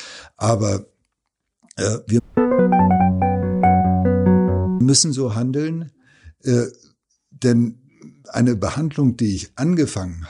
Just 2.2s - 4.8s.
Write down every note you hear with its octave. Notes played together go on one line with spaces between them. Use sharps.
B3 A4
C5
F#3 B4
G5
F#2 A5
F#5
F#2 G5
B3 G5
F#3
F#2 F#5
F#2
B3
F#3
F#2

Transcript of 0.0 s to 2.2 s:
Aber äh, wir